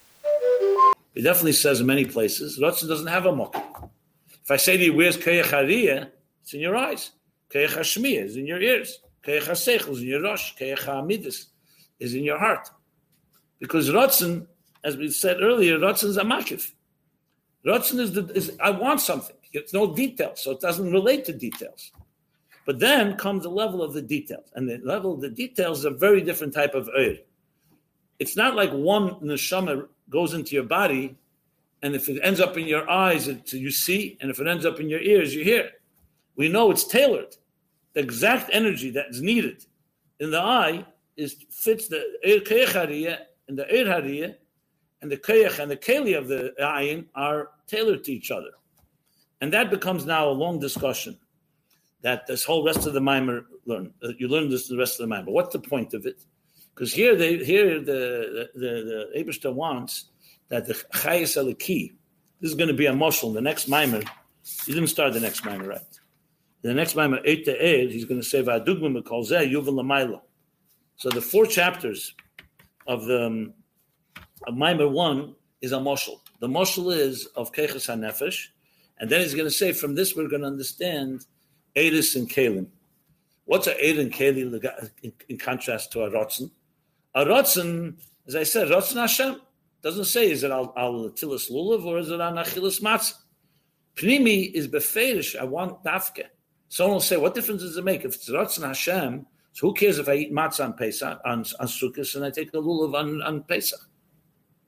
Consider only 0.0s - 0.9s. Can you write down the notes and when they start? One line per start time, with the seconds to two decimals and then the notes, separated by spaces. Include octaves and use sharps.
0.24 D5
0.40 B4
0.60 G4
0.77 C6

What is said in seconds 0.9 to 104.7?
He definitely says in many places, Ratzin doesn't have a mokum. If I say to you, where's Keyach It's in your eyes. Keyach Hashmiyah is in your ears. Keyach HaSeichel is in your rosh. Keyach HaMidus is in your heart. Because Ratzin, as we said earlier, Ratzin is a makif. Ratzin is, the, is, I want something. It's no details, so it doesn't relate to details. But then comes the level of the details. And the level of the details is a very different type of oil it's not like one neshama goes into your body, and if it ends up in your eyes, you see, and if it ends up in your ears, you hear. We know it's tailored. The exact energy that's needed in the eye is fits the keich and the eir and the keich and the keli of the ayin are tailored to each other. And that becomes now a long discussion that this whole rest of the mimer learn. You learn this the rest of the mimer. What's the point of it? Because here, they, here the the the, the wants that the chayes aliki. This is going to be a moshel. The next mimer, he didn't start the next mimer right. The next mimer eight to eight, he's going to say va'adugma mekolzeh yuval lamayla. So the four chapters of the um, of mimer one is a moshel. The moshel is of keches hanefesh, and then he's going to say from this we're going to understand Edis and Kalim. What's a Ed and Kali in contrast to a Rotzen? A rotzen, as I said, rotzen Hashem doesn't say is it al, tilis lulav or is it on achilas matzah. Pnimi is beferish. I want dafke. Someone will say, what difference does it make if it's rotzen Hashem? So who cares if I eat matzah on Pesach on, on Sukkot and I take the lulav on, on Pesach?